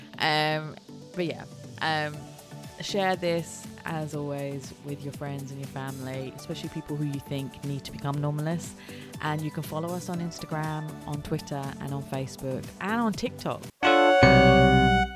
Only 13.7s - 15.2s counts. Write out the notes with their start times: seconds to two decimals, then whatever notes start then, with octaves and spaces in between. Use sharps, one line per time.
13.83 D4 F4 A4 C#5 F#5
14.23 B1 C3 G3 C#7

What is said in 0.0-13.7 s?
Um, but yeah, um, share this as always with your friends and your family, especially people who you think need to become normalists. And you can follow us on Instagram, on Twitter, and on Facebook, and on TikTok,